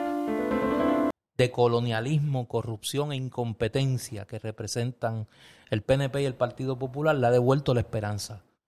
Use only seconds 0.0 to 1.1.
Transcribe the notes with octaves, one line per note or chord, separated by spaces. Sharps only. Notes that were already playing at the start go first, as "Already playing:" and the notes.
Already playing: D4 F4
A3
B3
A3 C4
A3 C4
B3 D4
C4 E4
D4 F4